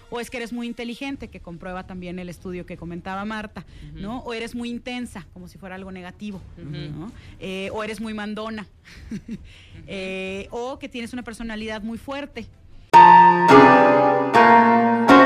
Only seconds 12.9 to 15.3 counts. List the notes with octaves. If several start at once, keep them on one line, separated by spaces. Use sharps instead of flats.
F3 A5 A#5
C3 G3 C#4 D4 G#4 B4
A#2 A3 A#3
A3 C#4 F#4 C5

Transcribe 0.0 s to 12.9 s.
O es que eres muy inteligente, que comprueba también el estudio que comentaba Marta, ¿no? O eres muy intensa, como si fuera algo negativo, ¿no? Eh, o eres muy mandona. Eh, o que tienes una personalidad muy fuerte.